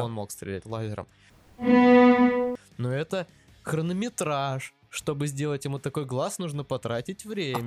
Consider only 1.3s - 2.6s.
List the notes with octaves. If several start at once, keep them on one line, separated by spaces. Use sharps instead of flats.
B3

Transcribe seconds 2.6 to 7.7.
Но это хронометраж. Чтобы сделать ему такой глаз, нужно потратить А время.